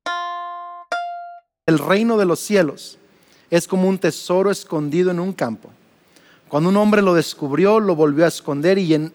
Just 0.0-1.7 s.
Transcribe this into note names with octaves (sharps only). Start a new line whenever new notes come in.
F4
F5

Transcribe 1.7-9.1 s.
el reino de los cielos es como un tesoro escondido en un campo. Cuando un hombre lo descubrió, lo volvió a esconder y